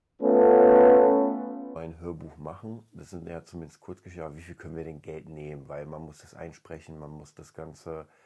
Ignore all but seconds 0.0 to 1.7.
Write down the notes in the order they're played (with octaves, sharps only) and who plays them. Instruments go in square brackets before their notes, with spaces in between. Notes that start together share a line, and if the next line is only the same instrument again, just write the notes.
[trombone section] A3 B3 C#4 F4 A4 B4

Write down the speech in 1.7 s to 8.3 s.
ein Hörbuch machen, das sind ja zumindest Kurzgeschichten, aber wie viel können wir denn Geld nehmen? Weil man muss das einsprechen, man muss das Ganze